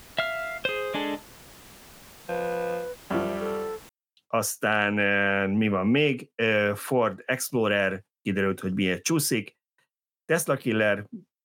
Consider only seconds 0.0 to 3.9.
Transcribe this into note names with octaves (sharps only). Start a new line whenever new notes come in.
E5 F5 F6
G#4 C5
G#3 D4 G#4 A4
F3 B4
F#2 F3 G3 E5
A4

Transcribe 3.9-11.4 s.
Aztán eh, mi van még? Eh, Ford Explorer, kiderült, hogy miért csúszik. Tesla Killer,